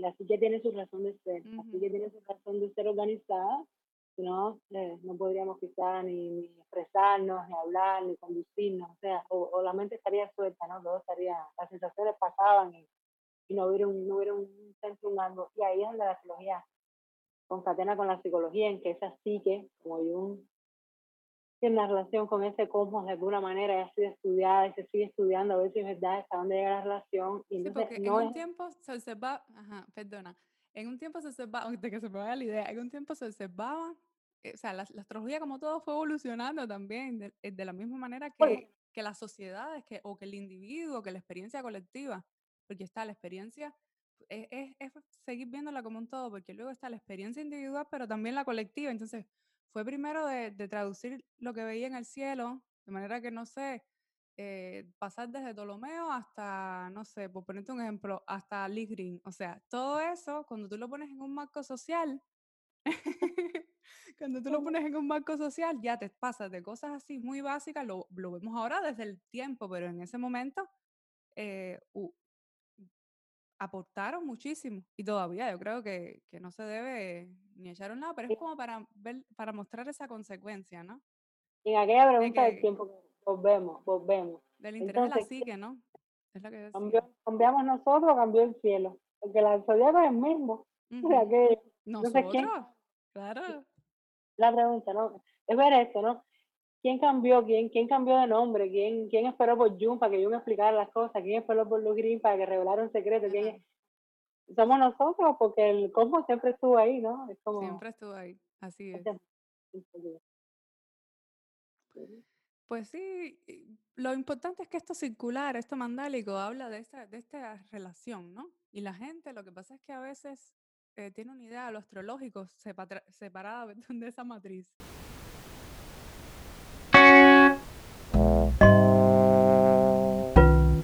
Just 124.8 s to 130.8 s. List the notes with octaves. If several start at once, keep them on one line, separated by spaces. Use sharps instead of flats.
C#4 F#4
B1 E2 G#3
G#2 C3 G3 D#4 D#5 C6
C2 D#3 C#4 F4 B4